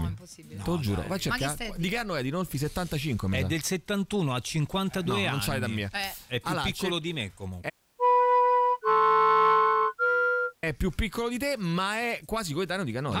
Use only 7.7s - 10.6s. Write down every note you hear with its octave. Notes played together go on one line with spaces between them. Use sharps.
B4 B5
A4 C6 C#6 F#6
B4 F6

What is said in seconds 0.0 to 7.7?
è impossibile. Te lo giuro, vai a Ma cercare. stai Di che anno è Adinolfi? 75 mi È del 71 a 52 No, anni. non c'hai da mia. Eh. È più piccolo c'è- di me comunque.